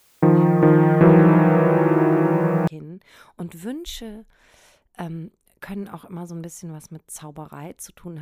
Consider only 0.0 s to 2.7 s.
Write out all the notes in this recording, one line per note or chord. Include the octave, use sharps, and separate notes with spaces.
D#3 F3
D#3 F3
E3 F#3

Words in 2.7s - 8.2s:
hin. Und Wünsche ähm, können auch immer so ein bisschen was mit Zauberei zu tun